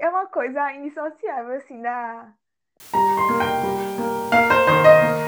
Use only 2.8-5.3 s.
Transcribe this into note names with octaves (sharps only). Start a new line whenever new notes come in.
G3 A#5
C6
A#3
G5
G3
A#3
A#3 F5
C5
D#3 C5
D#5
A#3